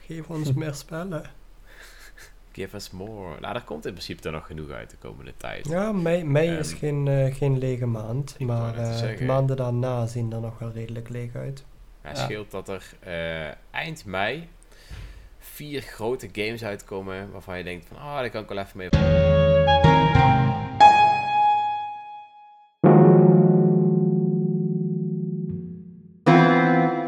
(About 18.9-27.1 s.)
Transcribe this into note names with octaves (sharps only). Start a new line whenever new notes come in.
E2 D#3 G#3 C#5
G#5
D#3 C4 A#4
G#2 C3 C4
G#5
D#3 F3 F#3 G#3 A#3 F#4
E3 B3 C4 F4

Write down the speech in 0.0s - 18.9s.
Geef ons meer spellen. Give us more. Nou, daar komt in principe er nog genoeg uit de komende tijd. Ja, mei, mei is Ehm, geen, eh, geen lege maand. Maar eh, de zeggen. maanden daarna zien er nog wel redelijk leeg uit. Het Ja. scheelt dat er eh, eind mei vier grote games uitkomen waarvan je denkt van, ah, daar kan ik wel even mee